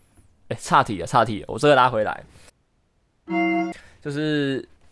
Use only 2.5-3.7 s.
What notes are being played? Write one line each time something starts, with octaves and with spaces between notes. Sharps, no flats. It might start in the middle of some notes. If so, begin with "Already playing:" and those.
F#3 E4 F5 A#5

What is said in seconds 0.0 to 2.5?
哎，岔题了，岔题了，我这个拉回来，